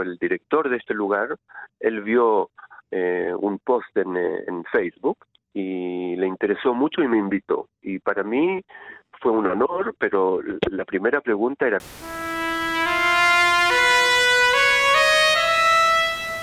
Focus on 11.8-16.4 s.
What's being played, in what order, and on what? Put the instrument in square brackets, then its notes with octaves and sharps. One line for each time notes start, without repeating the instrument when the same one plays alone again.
[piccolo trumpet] E4
F4
B4
C#5
D#5
E5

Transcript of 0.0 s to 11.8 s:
el director de este lugar, él vio eh, un post en, en Facebook y le interesó mucho y me invitó. Y para mí fue un honor, pero la primera pregunta era